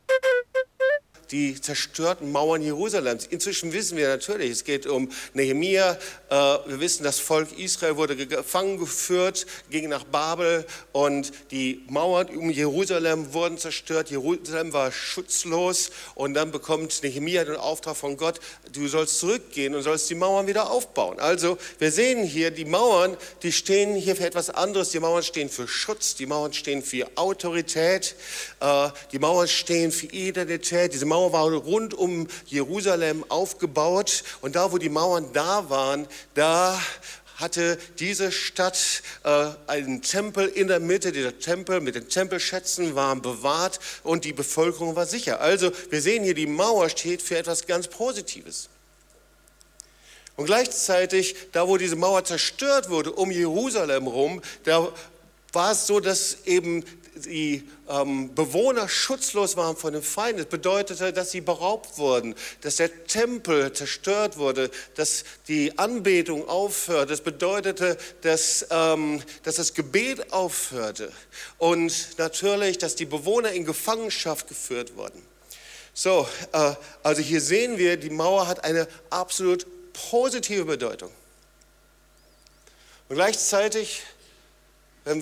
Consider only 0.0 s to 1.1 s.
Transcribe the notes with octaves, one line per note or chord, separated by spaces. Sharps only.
C5
C5
B4
C5
C5
D5